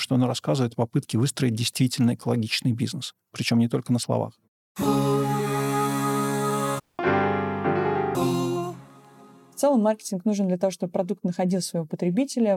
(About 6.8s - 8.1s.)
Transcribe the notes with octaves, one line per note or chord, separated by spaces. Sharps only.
F4
G2 D3 G3 C4 F#4
G4
G#4
G2 D3 F3 G4
F#4
G#4
G4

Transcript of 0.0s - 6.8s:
что она рассказывает о попытке выстроить действительно экологичный бизнес. Причем не только на словах. В